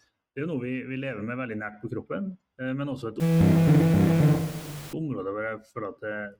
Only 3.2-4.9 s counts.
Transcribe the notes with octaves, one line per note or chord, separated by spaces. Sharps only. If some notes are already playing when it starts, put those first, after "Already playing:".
Already playing: E3
G2
D3
G2
D3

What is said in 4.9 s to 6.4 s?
område hvor jeg føler at det,